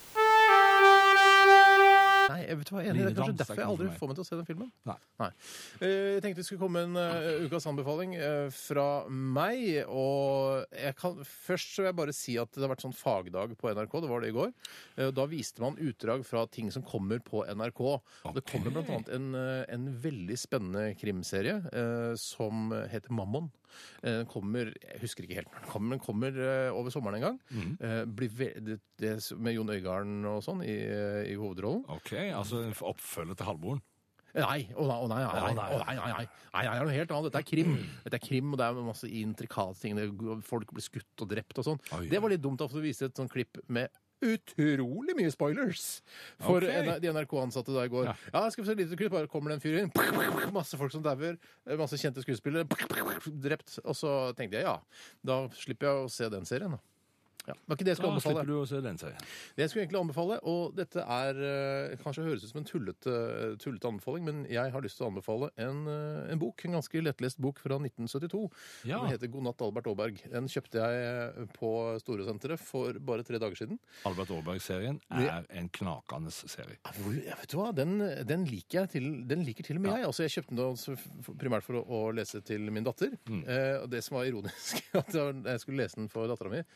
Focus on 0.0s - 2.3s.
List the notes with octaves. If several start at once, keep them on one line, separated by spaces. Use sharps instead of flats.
A4
G4
G4
G4
G4
G4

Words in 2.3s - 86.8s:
nei, jeg vet hva, jeg. Det er kanskje er derfor jeg aldri får meg til å se den filmen. Nei. Nei. Eh, Jeg tenkte det skulle komme en uh, ukas anbefaling uh, fra meg. Og jeg kan, først så vil jeg bare si at det har vært sånn fagdag på NRK. Det var det i går. Uh, Da viste man utdrag fra ting som kommer på NRK. Okay. Det kommer annet en en, veldig spennende krimserie som heter Mammon. Den kommer Jeg husker ikke helt når den kommer, men kommer eh, over sommeren en gang. Blir det, det, med Jon Øigarden og sånn i, i hovedrollen. OK, altså en oppfølger til Halvmoren. Nei, å nei, å nei, nei, nei, nei. nei, nei, nei. nei, det er noe helt annet. Dette er krim. Dette er krim, og det er masse intrikate ting. Folk blir skutt og drept og sånn. Det var litt dumt, for du viste et sånt klipp med utrolig mye spoilers for okay. De NRK-ansatte da i går. Ja, skal vi se et lite klipp, bare kommer det en fyr inn, masse folk som dauer, masse kjente skuespillere, drept. Og så tenkte jeg ja, da slipper jeg å se den serien, da. Ja. Det var ikke det jeg skulle Da anbefale. slipper du å se den serien. Det jeg skulle egentlig anbefale, og dette er eh, kanskje høres ut som en tullete, tullete anbefaling, men jeg har lyst til å anbefale en, eh, en bok, en ganske lettlest bok fra 1972. Ja. Den heter God natt, Albert Aaberg. Den kjøpte jeg på Storesenteret for bare tre dager siden. Albert Aaberg-serien er en knakende serie. Ja, hvor- ja, vet du hva, den, den liker jeg til, den liker til og med jeg. Altså, jeg kjøpte den da primært for å, å lese til min datter. Eh, og det som var ironisk, at da jeg skulle lese den for dattera mi,